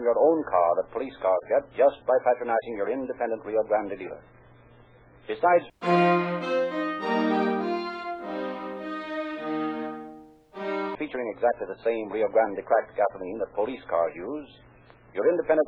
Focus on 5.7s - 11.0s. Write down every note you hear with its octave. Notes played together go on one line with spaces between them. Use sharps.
F3 D#4 F4 F5
C4 C5
D#4 D#5
G3 A#3 D#4 A#4 A#5
G4 G5
F4 F5
G3 C4 D#4
D#4 D#5
D#3 A#3 D#4
G3 D#4 G4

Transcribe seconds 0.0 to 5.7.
your own car that police cars get just by patronizing your independent Rio Grande dealer. Besides